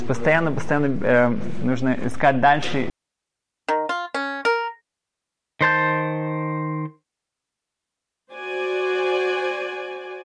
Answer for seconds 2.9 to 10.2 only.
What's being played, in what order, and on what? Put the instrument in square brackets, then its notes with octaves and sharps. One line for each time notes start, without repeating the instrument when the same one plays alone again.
[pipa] D#3
F4
C#4
A#4
[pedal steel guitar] D#3 C5 A5 G6
[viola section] F#4 C5 D5 G#5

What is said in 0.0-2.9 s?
постоянно, постоянно э, нужно искать дальше,